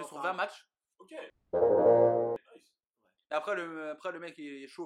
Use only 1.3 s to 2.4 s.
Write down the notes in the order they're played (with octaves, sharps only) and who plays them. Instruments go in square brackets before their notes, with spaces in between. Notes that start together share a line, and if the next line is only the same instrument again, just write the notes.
[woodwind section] F2
A#2
G#2
F2
A#2